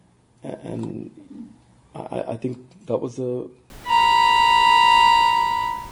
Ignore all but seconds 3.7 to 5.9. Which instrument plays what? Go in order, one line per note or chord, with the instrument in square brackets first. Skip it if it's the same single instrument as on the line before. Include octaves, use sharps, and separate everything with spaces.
[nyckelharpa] A#5 B5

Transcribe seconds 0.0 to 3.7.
And I, I think that was a,